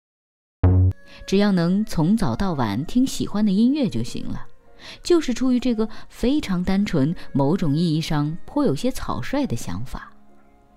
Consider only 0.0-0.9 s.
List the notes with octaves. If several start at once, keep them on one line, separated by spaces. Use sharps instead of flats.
F#2